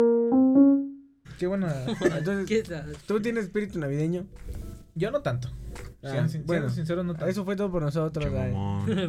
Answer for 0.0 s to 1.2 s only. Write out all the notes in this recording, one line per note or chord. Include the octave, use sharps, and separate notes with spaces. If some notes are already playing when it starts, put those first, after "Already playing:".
Already playing: A#3
C4
C#4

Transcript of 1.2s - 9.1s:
Qué buena... Entonces. ¿tú tienes espíritu navideño? Yo no tanto. Ah, Siendo bueno. siendo sincero, no tanto. Eso fue todo por nosotros, güey.